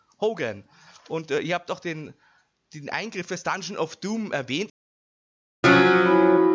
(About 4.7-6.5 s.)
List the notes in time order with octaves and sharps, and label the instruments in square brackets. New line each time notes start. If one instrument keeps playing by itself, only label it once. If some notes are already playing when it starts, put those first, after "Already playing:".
[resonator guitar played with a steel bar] F3 F#3 C#4
[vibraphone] E4 F#4 B5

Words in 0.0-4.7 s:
Hogan. Und äh, ihr habt auch den den Eingriff des Dungeon of Doom erwähnt.